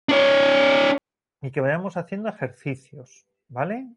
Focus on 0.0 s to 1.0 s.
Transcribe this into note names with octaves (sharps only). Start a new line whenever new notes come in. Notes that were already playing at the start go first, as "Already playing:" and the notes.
D4 C#5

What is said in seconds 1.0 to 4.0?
y que vayamos haciendo ejercicios, ¿vale?